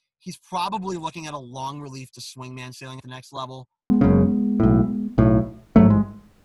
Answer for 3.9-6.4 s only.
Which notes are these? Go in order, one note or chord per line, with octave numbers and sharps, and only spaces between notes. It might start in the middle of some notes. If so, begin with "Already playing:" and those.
Already playing: G#3 B3
F#1 F#2 C#3
B1 A2
B1 A2
A1 G#2 F#3 A3
G#3